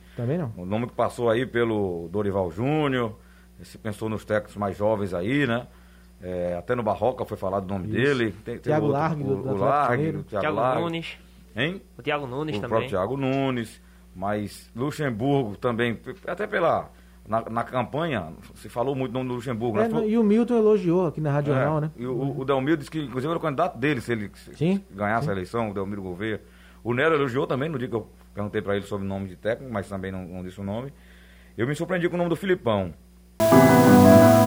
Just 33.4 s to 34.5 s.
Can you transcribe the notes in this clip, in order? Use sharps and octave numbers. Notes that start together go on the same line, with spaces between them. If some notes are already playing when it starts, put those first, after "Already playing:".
Already playing: A2 E4
C3 E3 B3
B3
G2 B3
E4
A2
B3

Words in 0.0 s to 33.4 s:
não, também não. O nome que passou aí pelo Dorival Júnior, se pensou nos técnicos mais jovens aí, né? É, até no Barroca foi falado o nome Isso. dele. Tem, tem Thiago outro, Largue, do- o, do o Largue, o Thiago, Thiago Largue. Nunes. Hein? O Thiago Nunes o também. próprio Thiago Nunes, mas Luxemburgo também, até pela. Na, na campanha, se falou muito do nome do Luxemburgo. É, né? Falou- e o Milton elogiou aqui na Rádio é, Jornal, né? E o, o Delmiro disse que, inclusive, era o candidato dele, se ele se Sim, ganhasse sim. a eleição, o Delmiro Gouveia. O Nero elogiou também, no dia que eu perguntei para ele sobre o nome de técnico, mas também não, não disse o nome. Eu me surpreendi com o nome do Filipão.